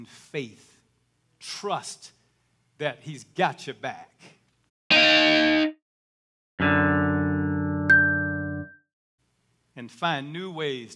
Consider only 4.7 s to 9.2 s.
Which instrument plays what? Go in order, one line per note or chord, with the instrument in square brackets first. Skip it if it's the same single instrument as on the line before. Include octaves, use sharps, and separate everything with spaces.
[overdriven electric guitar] D#4 F5
[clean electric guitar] F#2 D3
[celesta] G6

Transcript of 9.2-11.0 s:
and find new ways